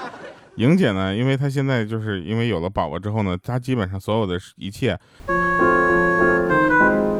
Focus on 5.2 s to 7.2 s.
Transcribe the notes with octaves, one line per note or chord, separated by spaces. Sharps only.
F3 C#5
A3 C4 F4
F3
A3 C4 F4
D#3 C5
B4
G#3 C4 F4 G#4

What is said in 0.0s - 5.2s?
莹姐呢？因为她现在就是因为有了宝宝之后呢，她基本上所有的一切啊，